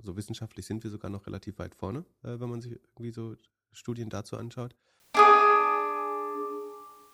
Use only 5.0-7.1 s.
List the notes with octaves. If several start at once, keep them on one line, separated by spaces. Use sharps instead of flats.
D4 G#4 D#6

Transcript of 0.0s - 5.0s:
Also wissenschaftlich sind wir sogar noch relativ weit vorne, äh, wenn man sich irgendwie so Studien dazu anschaut.